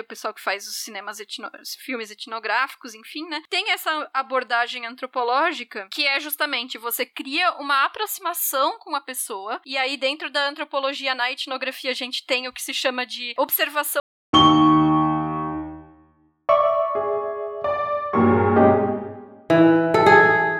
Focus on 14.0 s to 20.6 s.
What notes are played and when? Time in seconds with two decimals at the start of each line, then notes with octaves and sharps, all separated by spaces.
14.33 D#2 C#6 G7
16.49 D5 E5 C#6
16.95 G#4
17.64 D5
18.13 G2 A#2 F#3 C#6
18.31 G#4
18.56 G#2 B2 C#4 G4 G#4 D#5
19.50 E3
19.94 A4
20.06 G#4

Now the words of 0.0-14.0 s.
o pessoal que faz os cinemas etno, os filmes etnográficos, enfim, né? Tem essa abordagem antropológica que é justamente você cria uma aproximação com a pessoa, e aí dentro da antropologia na etnografia a gente tem o que se chama de observação